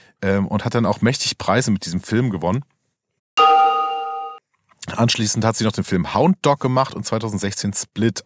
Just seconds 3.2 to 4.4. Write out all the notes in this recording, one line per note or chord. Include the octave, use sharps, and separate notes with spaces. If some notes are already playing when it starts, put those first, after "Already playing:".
A#4 G5 D#6 F7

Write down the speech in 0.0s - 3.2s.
Ähm, und hat dann auch mächtig Preise mit diesem Film gewonnen.